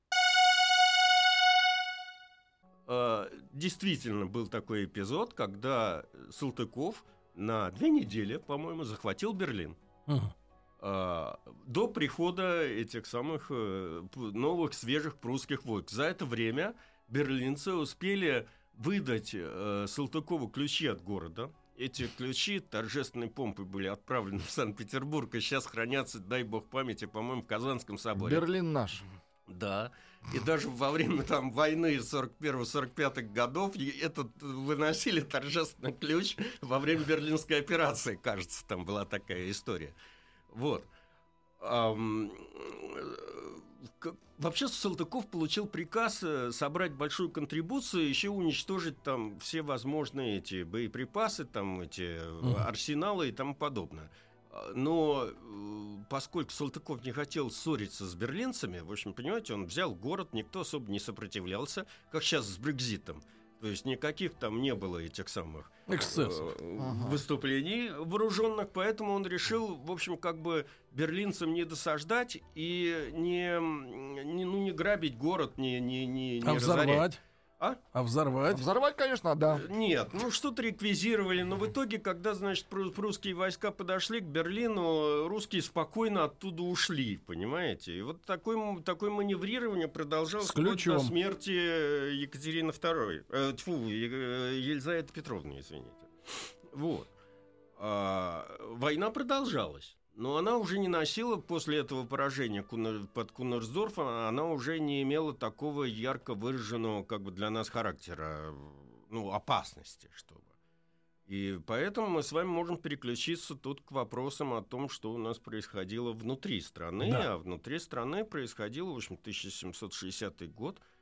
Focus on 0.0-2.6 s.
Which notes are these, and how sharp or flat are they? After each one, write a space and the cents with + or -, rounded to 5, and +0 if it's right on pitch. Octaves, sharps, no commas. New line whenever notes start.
F#5 -15